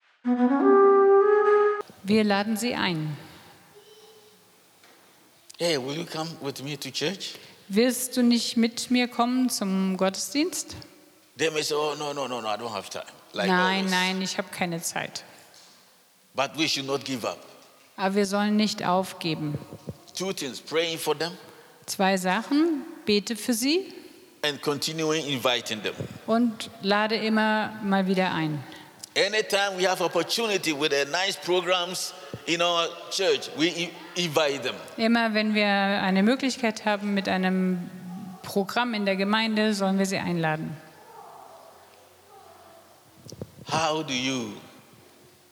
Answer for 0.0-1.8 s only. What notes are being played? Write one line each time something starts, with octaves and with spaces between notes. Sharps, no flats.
B3
B3
C#4
G4
G#4
G#4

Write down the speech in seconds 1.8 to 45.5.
Wir laden sie ein. Hey, will you come with me to church? Willst du nicht mit mir kommen zum Gottesdienst? They may say, Oh, no, no, no, no, I don't have time. Like nein, always. nein, ich habe keine Zeit. But we should not give up. Aber wir sollen nicht aufgeben. Two things praying for them Zwei Sachen, bete für sie and continuing inviting them. und lade immer mal wieder ein. Anytime we have opportunity with the nice programs in our church, we i- invite them. Immer wenn wir eine Möglichkeit haben mit einem Programm in der Gemeinde, sollen wir sie einladen. How do you